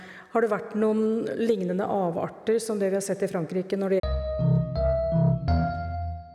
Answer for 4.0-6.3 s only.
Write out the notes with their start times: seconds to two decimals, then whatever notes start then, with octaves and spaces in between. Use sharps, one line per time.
4.03 C2 D#5
4.39 C3 E3
4.76 C2 E5
5.12 C3 E3
5.48 E2 F5